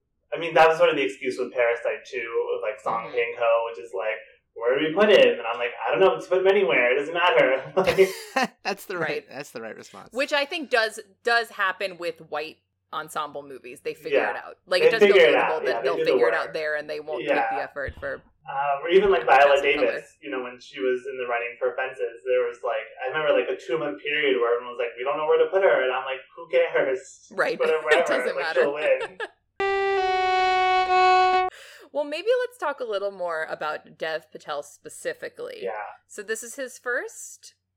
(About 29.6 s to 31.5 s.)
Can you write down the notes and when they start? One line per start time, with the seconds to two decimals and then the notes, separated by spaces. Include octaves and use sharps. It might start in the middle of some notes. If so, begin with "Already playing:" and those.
Already playing: G4
29.98 F#4
30.88 F#4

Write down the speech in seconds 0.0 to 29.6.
I mean, that was sort of the excuse with Parasite too, with like Song Mhm. Kang Ho, which is like, where do we put him? And I'm like, I don't know, just put him anywhere. It doesn't matter. That's the right, Right. that's the right response. which I think does does happen with white ensemble movies. They figure Yeah. it out. Like They it does feel figure it out. that Yeah, they they'll do the figure it out there, and they won't Yeah. take the effort for. uh, or even like Viola Casting color. Davis, you know, when she was in the running for Fences, there was like, I remember like a two month period where everyone was like, we don't know where to put her. And I'm like, who cares? Right. Put her wherever. It doesn't like, matter. She'll win.